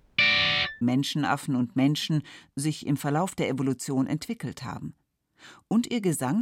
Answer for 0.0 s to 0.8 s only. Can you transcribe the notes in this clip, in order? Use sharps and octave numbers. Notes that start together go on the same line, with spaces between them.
F#4 D5